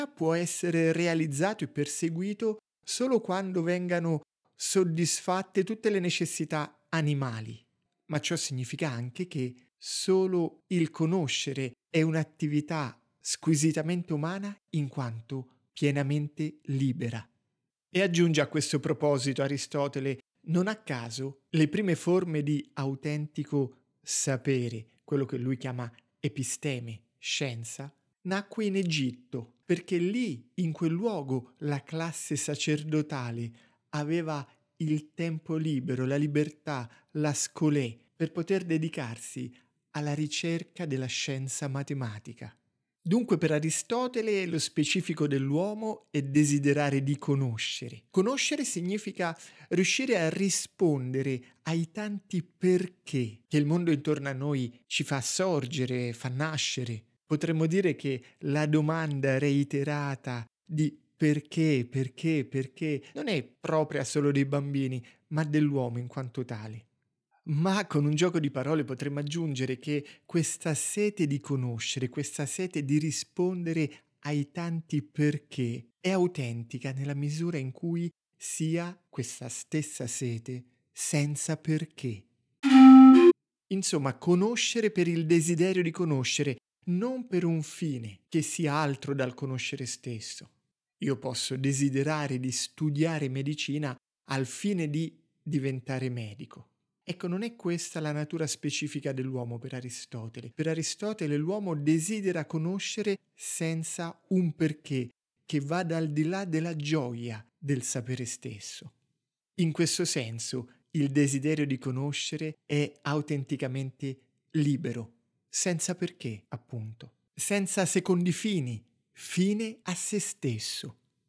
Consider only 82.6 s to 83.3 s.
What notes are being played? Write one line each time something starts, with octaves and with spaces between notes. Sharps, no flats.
C#4
C4
F4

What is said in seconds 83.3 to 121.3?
Insomma, conoscere per il desiderio di conoscere, non per un fine che sia altro dal conoscere stesso. Io posso desiderare di studiare medicina al fine di diventare medico. Ecco, non è questa la natura specifica dell'uomo per Aristotele. Per Aristotele l'uomo desidera conoscere senza un perché che vada al di là della gioia del sapere stesso. In questo senso, il desiderio di conoscere è autenticamente libero, senza perché, appunto, senza secondi fini, fine a se stesso.